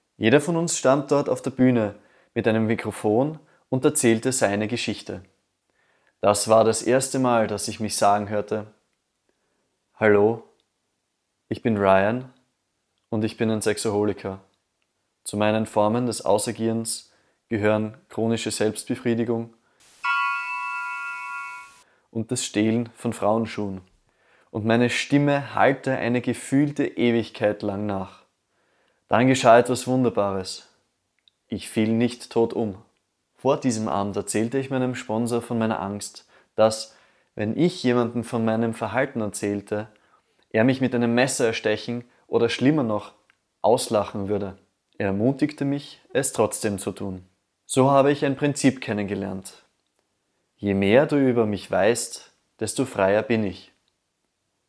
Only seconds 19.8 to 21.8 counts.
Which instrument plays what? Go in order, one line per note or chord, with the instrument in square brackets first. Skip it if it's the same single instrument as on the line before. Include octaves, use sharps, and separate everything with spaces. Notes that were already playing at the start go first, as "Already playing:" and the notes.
[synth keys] B5 C#6 F6 C#7 D#7 E7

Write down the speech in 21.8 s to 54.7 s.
und das Stehlen von Frauenschuhen. Und meine Stimme hallte eine gefühlte Ewigkeit lang nach. Dann geschah etwas Wunderbares. Ich fiel nicht tot um. Vor diesem Abend erzählte ich meinem Sponsor von meiner Angst, dass, wenn ich jemandem von meinem Verhalten erzählte, er mich mit einem Messer erstechen oder schlimmer noch, auslachen würde. Er ermutigte mich, es trotzdem zu tun. So habe ich ein Prinzip kennengelernt. Je mehr du über mich weißt, desto freier bin ich.